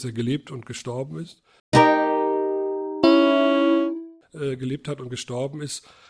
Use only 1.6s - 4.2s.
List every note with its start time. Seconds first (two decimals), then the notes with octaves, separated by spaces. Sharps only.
1.73 D#4 G4 A#4
3.04 C#4 E4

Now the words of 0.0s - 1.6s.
er gelebt und gestorben ist,